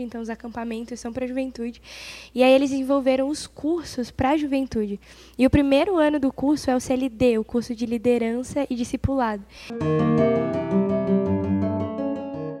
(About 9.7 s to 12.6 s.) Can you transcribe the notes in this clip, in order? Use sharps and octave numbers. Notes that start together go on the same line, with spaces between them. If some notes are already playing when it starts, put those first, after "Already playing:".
Already playing: A#3
D#3
A#3
C3
E3
C3
G3
C3
G3
G2
G2
A3
A3
C#4
C#4
D#3